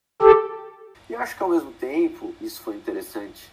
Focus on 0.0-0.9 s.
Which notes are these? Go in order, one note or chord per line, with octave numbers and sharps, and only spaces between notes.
G4 A4